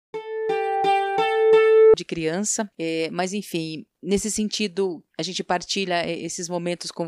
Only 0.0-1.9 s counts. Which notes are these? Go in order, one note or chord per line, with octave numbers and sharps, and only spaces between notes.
A4
G4
G4
A4
A4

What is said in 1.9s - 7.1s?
de criança, é, mas enfim, Nesse sentido, a gente partilha é, esses momentos com